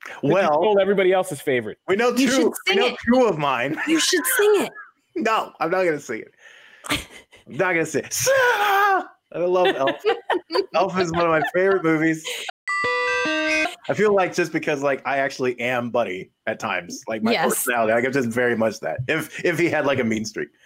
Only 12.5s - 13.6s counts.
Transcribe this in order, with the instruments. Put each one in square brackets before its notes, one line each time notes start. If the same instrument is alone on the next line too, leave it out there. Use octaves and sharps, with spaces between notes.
[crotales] D6 B6
[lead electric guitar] B4
[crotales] G6 E7
[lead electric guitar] D#4
[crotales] C7 C#7 D#7